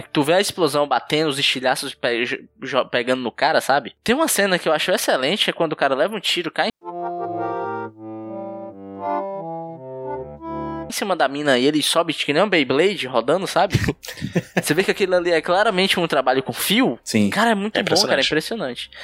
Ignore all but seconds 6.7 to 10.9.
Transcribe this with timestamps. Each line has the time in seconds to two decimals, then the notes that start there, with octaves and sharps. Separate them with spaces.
6.84 F3 F4 A4
7.02 G4 A#4
7.19 A2 G4 A#4
7.37 G4 A#4
7.56 A2
7.91 A2
8.26 G3
8.61 G2
8.97 G3 D4 F4
9.32 E3
9.68 C3
10.04 D2 D4
10.39 D2 E4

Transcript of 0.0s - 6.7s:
Que tu vê a explosão batendo, os estilhaços pe- pegando no cara, sabe? Tem uma cena que eu acho excelente, é quando o cara leva um tiro, cai